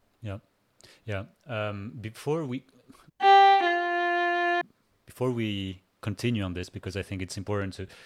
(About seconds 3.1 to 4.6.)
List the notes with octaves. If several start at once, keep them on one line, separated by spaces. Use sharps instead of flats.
G4
F4